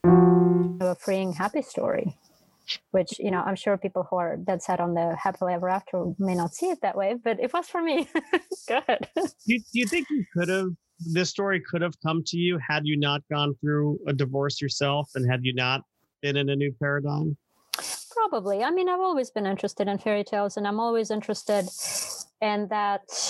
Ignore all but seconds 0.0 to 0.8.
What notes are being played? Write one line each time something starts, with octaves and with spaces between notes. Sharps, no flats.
F3 F#4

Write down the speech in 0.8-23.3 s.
of a freeing, happy story. Which you know, I'm sure people who are dead set on the happily ever after may not see it that way, but it was for me. Good. Do you, do you think you could have this story could have come to you had you not gone through a divorce yourself and had you not been in a new paradigm? Probably. I mean, I've always been interested in fairy tales, and I'm always interested in that